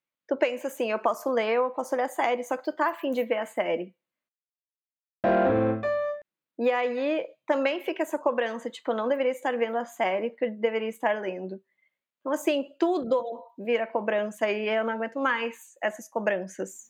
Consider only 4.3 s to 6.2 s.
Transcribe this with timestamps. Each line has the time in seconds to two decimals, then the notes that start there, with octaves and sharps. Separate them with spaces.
5.24 G3 A#3 E4 F4 C5
5.45 A2 C4
5.83 D5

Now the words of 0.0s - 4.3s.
tu pensa assim, eu posso ler ou eu posso olhar a série, só que tu tá afim de ver a série.